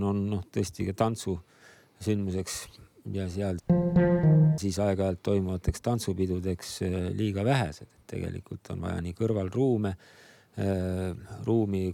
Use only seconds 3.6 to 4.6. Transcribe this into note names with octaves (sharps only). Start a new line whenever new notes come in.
F3
F3
D#3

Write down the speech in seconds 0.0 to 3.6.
on noh, tõesti ka tantsusündmuseks ja seal